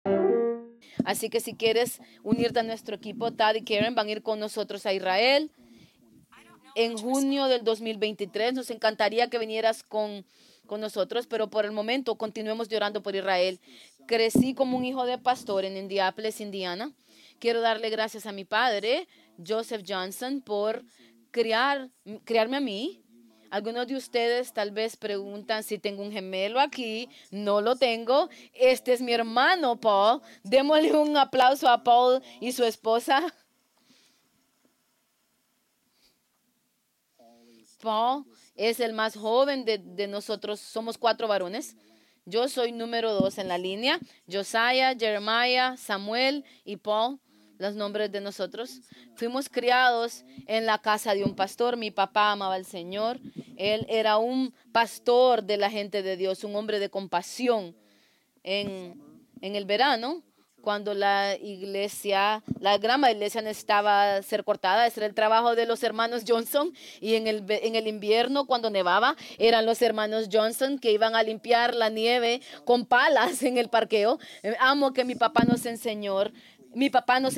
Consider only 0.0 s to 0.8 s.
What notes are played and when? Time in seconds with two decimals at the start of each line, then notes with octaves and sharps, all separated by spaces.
0.05 G3
0.11 E4
0.17 F#4
0.23 G4
0.29 A#3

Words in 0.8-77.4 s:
Así que si quieres unirte a nuestro equipo, Tad y Karen van a ir con nosotros a Israel en junio del 2023. Nos encantaría que vinieras con, con nosotros, pero por el momento continuemos llorando por Israel. Crecí como un hijo de pastor en Indianapolis, Indiana. Quiero darle gracias a mi padre, Joseph Johnson, por criar, criarme a mí. Algunos de ustedes tal vez preguntan si tengo un gemelo aquí. No lo tengo. Este es mi hermano Paul. Démosle un aplauso a Paul y su esposa. Paul es el más joven de, nosotros, somos cuatro varones. Yo soy número dos en la línea. Josiah, Jeremiah, Samuel y Paul, los nombres de nosotros. Fuimos criados en la casa de un pastor. Mi papá amaba al Señor. Él era un pastor de la gente de Dios, un hombre de compasión. En, en el verano, cuando la iglesia, la grama iglesia necesitaba ser cortada. Ese era el trabajo de los hermanos Johnson. Y en el, en el invierno, cuando nevaba, eran los hermanos Johnson que iban a limpiar la nieve con palas en el parqueo. Eh, amo que mi papá nos enseñó. Mi papá nos